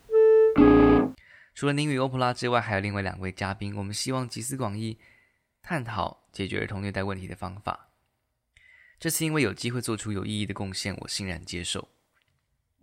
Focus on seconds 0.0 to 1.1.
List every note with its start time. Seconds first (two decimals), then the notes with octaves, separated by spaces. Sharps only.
0.11 A4
0.58 A1 C4 D4 G#4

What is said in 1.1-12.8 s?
除了您与欧普拉之外，还有另外两位嘉宾。我们希望集思广益，探讨解决儿童虐待问题的方法。这次因为有机会做出有意义的贡献，我欣然接受。